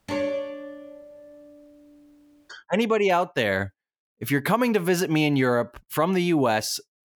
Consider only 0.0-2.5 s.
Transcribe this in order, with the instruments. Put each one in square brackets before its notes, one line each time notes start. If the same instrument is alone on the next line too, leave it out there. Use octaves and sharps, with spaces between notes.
[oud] D4 C#5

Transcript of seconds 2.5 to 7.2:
anybody out there, if you're coming to visit me in Europe from the US,